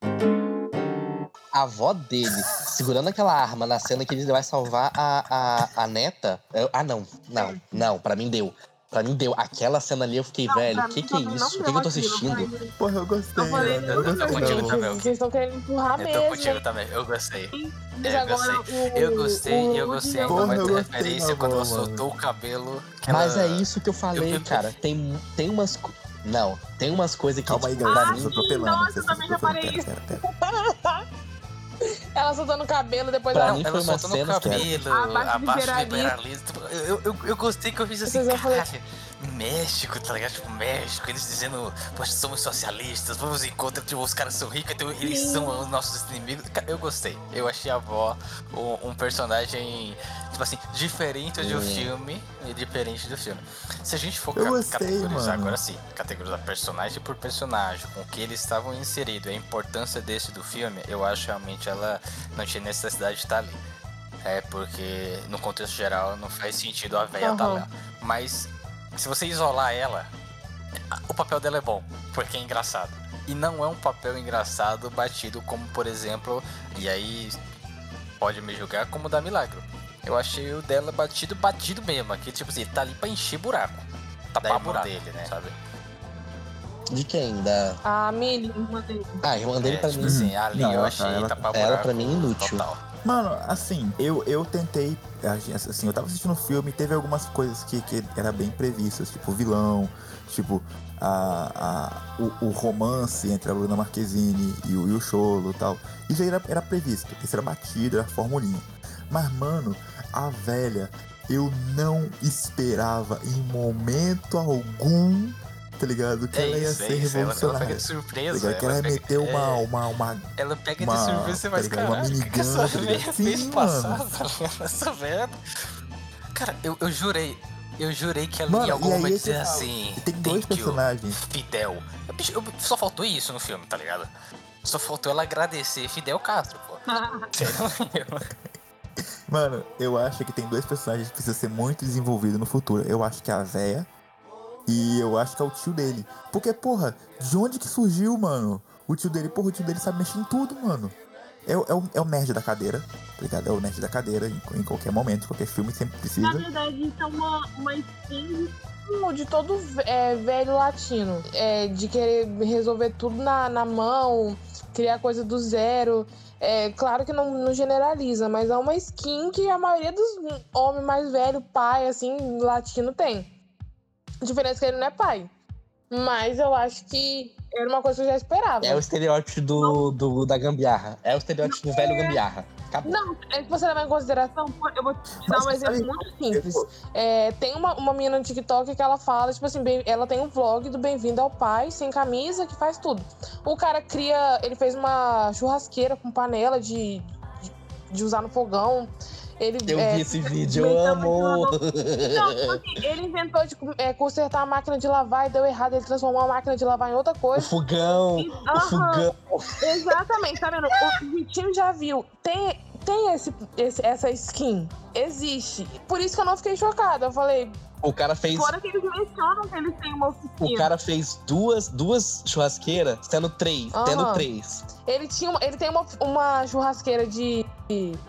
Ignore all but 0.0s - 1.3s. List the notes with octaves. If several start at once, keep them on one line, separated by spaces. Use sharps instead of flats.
G#2 D#3 C4 G4
G#3 B3 C#4 D4 F4 A4
D3 D#3 F#3 C#4 D#4 G4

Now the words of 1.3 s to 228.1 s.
a avó dele segurando aquela arma na cena que ele vai salvar a, a, a neta. eu- ah, não. Não, não, pra mim deu. Pra mim deu. Aquela cena ali eu fiquei, não, velho, o que que é isso? O que, que eu tô assistindo? Porra, eu gostei, Eu falei. Eu eu tô gostei, contigo não. também. Vocês estão querendo empurrar Eu mesmo. tô contigo também, eu gostei. Mas Eu agora gostei. o- Eu gostei, o eu gostei ainda Porra, mais eu da gostei referência da quando ela soltou o cabelo. que Mas ela- é isso que eu falei, Eu- eu- cara. Tem, tem umas. Não, tem umas coisas que. Calma aí, tipo, galera. pra mim, nossa, eu também já atropelando. Ela soltando o cabelo, depois Pra ela. mim ela soltando o cabelo, Abaixo abaixo liberalismo. liberalismo. Eu, eu, eu gostei que eu fiz assim, Vocês México, tá ligado? Tipo, México, eles dizendo, poxa, somos socialistas, vamos em contra, tipo, os caras são ricos, então eles são os nossos inimigos. Eu gostei. Eu achei a avó um, um personagem, tipo assim, diferente do É. filme e diferente do filme. Se a gente for ca- gostei, categorizar mano. agora sim, categorizar personagem por personagem, com que eles estavam inseridos, a importância desse do filme, eu acho realmente ela não tinha necessidade de estar ali. É porque no contexto geral não faz sentido a velha estar Aham. lá. Mas se você isolar ela, o papel dela é bom, porque é engraçado. E não é um papel engraçado batido como, por exemplo, e aí pode me julgar como da Milagro. Eu achei o dela batido, batido mesmo. Aqui, tipo assim, tá ali pra encher buraco. Tapar buraco dele, né? Sabe? De quem? Da. A Millie. Irmã dele. Ah, a irmã dele É, pra tipo mim. assim, ali Não, eu ela- achei ela- tapar ela buraco pra mim inútil. Total. Mano, assim, eu, eu tentei. Assim, eu tava assistindo o filme e teve algumas coisas que, que era bem previstas, tipo vilão, tipo a, a, o, o romance entre a Luna Marquezine e o, e o Cholo e tal. Isso aí era, era previsto, isso era batido, era formulinha. Mas, mano, a velha, eu não esperava em momento algum, tá ligado? Que É ela ia isso, é ser isso. Ela, ela pega revolucionária. de Tá surpresa. Que ela ia pega- meter uma, é, uma, uma Ela pega uma- de surpresa, tá mas ligado? Uma que minigun, essa tá ligado? Sim, mano. tá? Essa velha... Cara, eu, eu jurei, eu jurei que ela Mano, em algum e momento dizer fala, assim... E tem dois "Thank you, personagens. Fidel. Eu- eu- só faltou isso no filme, tá ligado? Só faltou ela agradecer Fidel Castro, pô. Mano, eu acho que tem dois personagens que precisam ser muito desenvolvidos no futuro. Eu acho que é a véia e eu acho que é o tio dele. Porque, porra, de onde que surgiu, mano? O tio dele, porra, o tio dele sabe mexer em tudo, mano. É, é, o, é o nerd da cadeira, tá ligado? É o nerd da cadeira em, em qualquer momento, em qualquer filme, sempre Na precisa. verdade, isso é uma, uma skin de todo é, velho latino. É, de querer resolver tudo na, na mão, criar coisa do zero. É, claro que não, não generaliza, mas é uma skin que a maioria dos homens mais velhos, pai, assim, latino tem. A diferença é que ele não é pai. Mas eu acho que era uma coisa que eu já esperava. É o estereótipo do, do, da gambiarra. É o estereótipo do velho gambiarra. Acabou. Não, é que você levar em consideração, eu vou te dar Mas um exemplo muito simples. É, tem uma, uma menina no TikTok que ela fala, tipo assim, bem- ela tem um vlog do Bem-vindo ao Pai, sem camisa, que faz tudo. O cara cria, ele fez uma churrasqueira com panela de, de, de usar no fogão. Ele, Eu é, vi esse vídeo, eu amo. Não, tipo assim, ele inventou de é, consertar a máquina de lavar e deu errado. Ele transformou a máquina de lavar em outra O coisa. fogão, o Aham. fogão. Exatamente, tá vendo? O Vitinho já viu. Tem, tem esse, esse- essa skin. Existe. Por isso que eu não fiquei chocada. Eu falei, O cara fez. Fora que eles mencionam que eles têm uma O oficina. cara fez duas, duas churrasqueiras, tendo três. Aham. Tendo três. ele tinha ele tem uma, uma churrasqueira de.